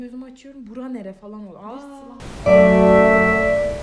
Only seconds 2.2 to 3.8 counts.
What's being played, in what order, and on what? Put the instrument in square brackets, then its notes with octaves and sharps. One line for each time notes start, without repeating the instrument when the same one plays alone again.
[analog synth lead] F#2 [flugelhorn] A3 [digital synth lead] D5 [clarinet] E5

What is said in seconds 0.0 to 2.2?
gözümü açıyorum. Bura nere falan oluyor. Bir